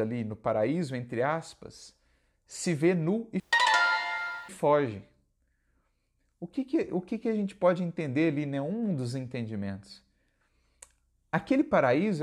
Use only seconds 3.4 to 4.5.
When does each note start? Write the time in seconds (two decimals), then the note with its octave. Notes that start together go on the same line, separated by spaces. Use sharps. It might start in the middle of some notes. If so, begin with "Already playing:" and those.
3.53 A#5
3.60 B5
3.67 A5
3.74 F5